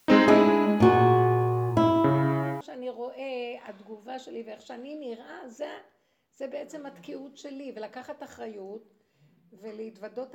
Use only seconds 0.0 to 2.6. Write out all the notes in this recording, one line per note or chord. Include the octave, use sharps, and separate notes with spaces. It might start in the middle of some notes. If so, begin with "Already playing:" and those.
G#3 C4 D#4
G#3 D4 E4 G#4
A#2 F#4
E4
C#3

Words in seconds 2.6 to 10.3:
שאני רואה, התגובה שלי ואיך שאני נראה, זה, זה בעצם התקיעות שלי, ולקחת אחריות, ולהתוודות